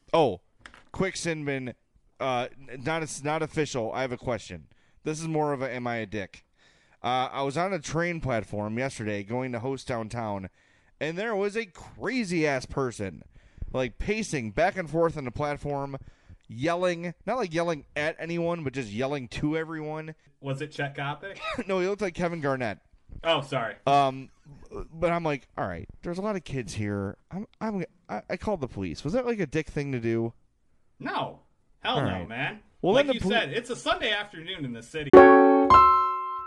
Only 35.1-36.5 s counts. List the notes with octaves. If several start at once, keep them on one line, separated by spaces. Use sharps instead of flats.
C#4 F#4 A4 C#5 G5
C6 E6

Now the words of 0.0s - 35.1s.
Oh, quick Sinbin, uh, not it's not official. I have a question. This is more of a am I a dick? Uh, I was on a train platform yesterday going to host downtown, and there was a crazy ass person, like pacing back and forth on the platform, yelling, not like yelling at anyone, but just yelling to everyone. Was it Chet Kopic? no, he looked like Kevin Garnett. Oh, sorry. Um, but I'm like, all right. There's a lot of kids here. I'm, I'm, I, I called the police. Was that like a dick thing to do? No, hell All no, right. man. Well, like you said, it's a Sunday afternoon in the city.